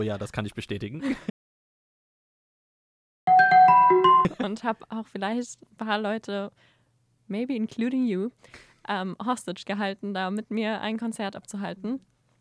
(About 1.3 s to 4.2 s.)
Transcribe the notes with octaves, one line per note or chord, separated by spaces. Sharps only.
F#5
G6
F#5
B5
F#4
C6